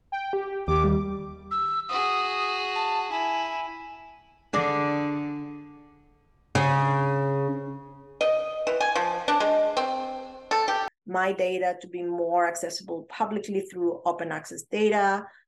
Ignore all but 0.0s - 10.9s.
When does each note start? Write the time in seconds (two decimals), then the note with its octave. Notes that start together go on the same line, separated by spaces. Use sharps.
0.12 G5
0.33 G4
0.68 D#2 G4 D6
0.84 G3
1.51 E6
1.89 F#4 G#4 D#6
2.75 A5
3.11 E4 G#5
4.53 D3 D4 G#4 D5
6.55 C#3
8.21 D#5
8.67 E3
8.80 G#5
8.95 F3
9.28 D4
9.40 G#3
9.77 C4
10.51 A4
10.68 G4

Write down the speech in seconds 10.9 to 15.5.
my data to be more accessible publicly through open access data,